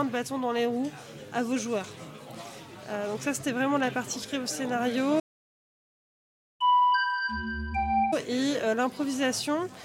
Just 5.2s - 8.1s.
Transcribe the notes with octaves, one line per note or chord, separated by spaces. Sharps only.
B5
G6
D2
G5